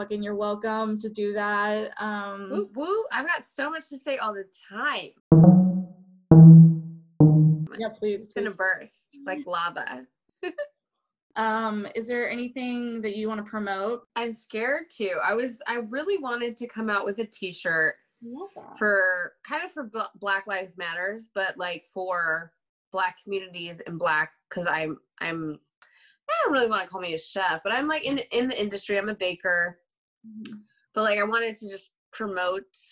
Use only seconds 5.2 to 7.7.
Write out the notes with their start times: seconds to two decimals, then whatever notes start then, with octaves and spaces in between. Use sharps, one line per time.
5.32 E3
5.44 F#3
6.31 E3
7.20 D#3